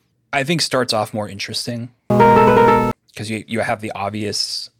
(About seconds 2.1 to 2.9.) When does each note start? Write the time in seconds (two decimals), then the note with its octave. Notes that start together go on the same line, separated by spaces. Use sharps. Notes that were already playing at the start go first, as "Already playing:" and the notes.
Already playing: B2 G#3
2.20 A#4
2.36 A4
2.47 B4
2.56 A#4
2.68 A4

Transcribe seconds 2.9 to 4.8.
because you you have the obvious